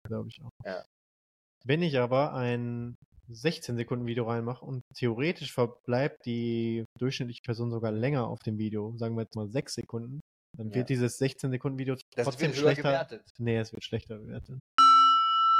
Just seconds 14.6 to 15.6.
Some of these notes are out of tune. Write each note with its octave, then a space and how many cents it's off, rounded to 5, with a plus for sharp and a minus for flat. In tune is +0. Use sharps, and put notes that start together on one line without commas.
E6 +15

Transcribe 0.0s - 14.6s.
ja glaube ich auch. Ja. Wenn ich aber ein 16 Sekunden Video reinmache und theoretisch verbleibt die durchschnittliche Person sogar länger auf dem Video, sagen wir jetzt mal 6 Sekunden, dann Ja. wird dieses 16 Sekunden Video Das trotzdem wird schlechter. gewertet. Nee, es wird schlechter bewertet.